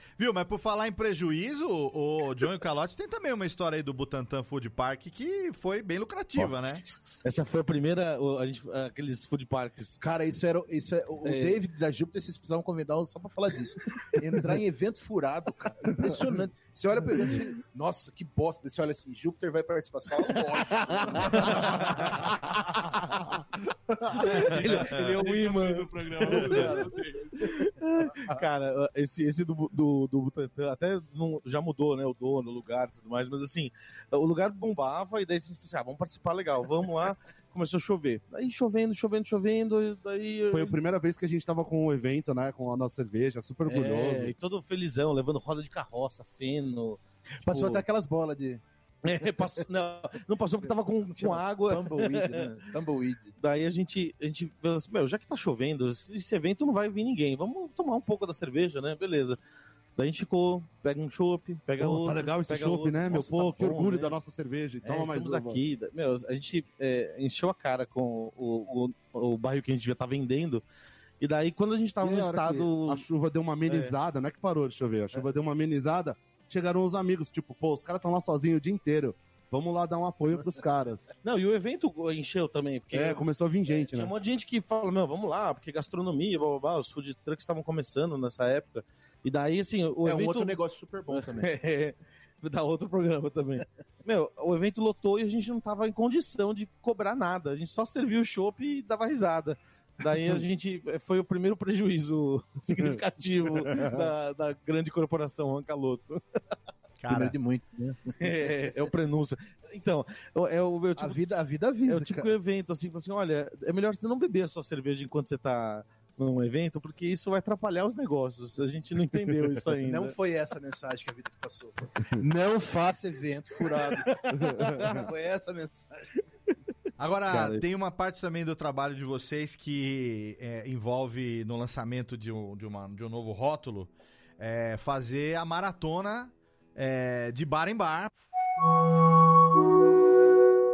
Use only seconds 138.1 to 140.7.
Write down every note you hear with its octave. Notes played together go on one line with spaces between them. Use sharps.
F#5
E3 C#6
D#4 F#4
B4